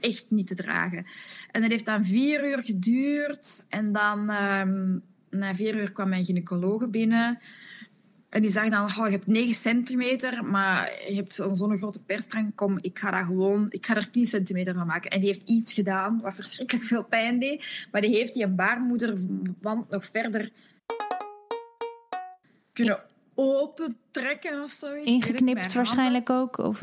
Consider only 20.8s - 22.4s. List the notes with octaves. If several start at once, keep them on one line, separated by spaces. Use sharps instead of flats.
A#4
G#4
F#4
G#4
A#4
A#4
F#4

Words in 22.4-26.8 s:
kunnen opentrekken of zoiets. Ingeknipt waarschijnlijk ook? Of,